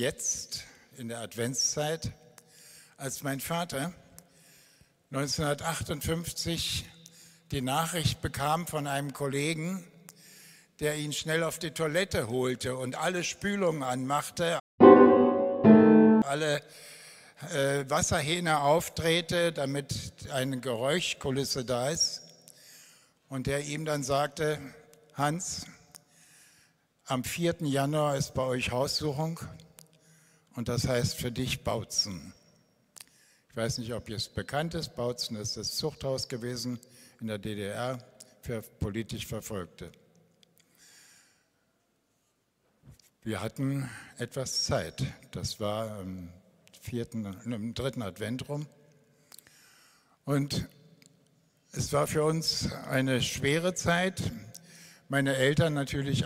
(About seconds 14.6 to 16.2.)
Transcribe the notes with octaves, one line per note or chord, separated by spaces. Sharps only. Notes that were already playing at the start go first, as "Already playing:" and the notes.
B3 D4 D#4 F#4 G4 C5
C#5
D#3 A3 A4